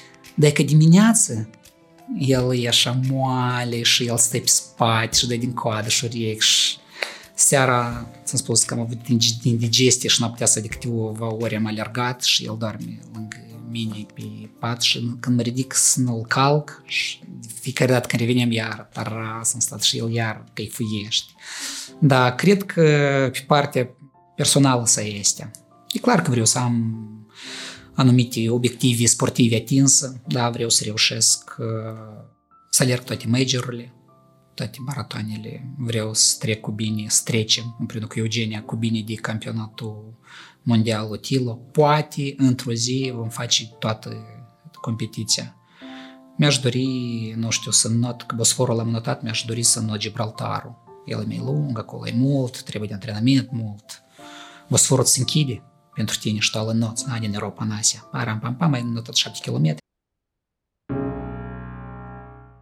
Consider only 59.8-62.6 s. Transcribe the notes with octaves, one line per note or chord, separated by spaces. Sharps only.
B1 C#3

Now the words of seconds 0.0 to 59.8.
dar că dimineața el e așa moale și el stă pe spate și dă din coadă și urechi și seara, ți-am spus că am avut indigestie și noaptea asta de câteva ori am alergat și el doarme lângă mine pe pat și când mă ridic să-l calc și fiecare dată când revenim iar taras în stat și el iar căifuiește. Da, cred că pe partea personală să este. E clar că vreau să am anumite obiective sportive atinse, da, vreau să reușesc să alerg toate majorurile, toate maratoanele, vreau să trec cu bine, să trecem împreună cu Eugenia cu bine de campionatul mondial Otilo. Poate într-o zi vom face toată competiția. Mi-aș dori, nu știu, să not, că Bosforul l-am notat, mi-aș dori să not Gibraltarul. El e mai lung, acolo e mult, trebuie de antrenament mult. Bosforul se închide pentru tine și tu îl noți, da, din Europa în Asia. Param, pam, pam, ai notat 7 km.